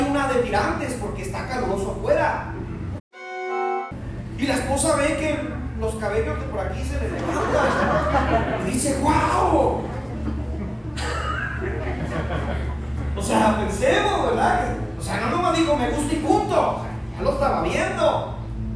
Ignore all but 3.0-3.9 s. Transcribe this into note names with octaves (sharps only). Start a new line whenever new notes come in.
F#4 C5 F#5
A#3 C4 E5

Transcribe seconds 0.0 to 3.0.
una de tirantes porque está caluroso afuera.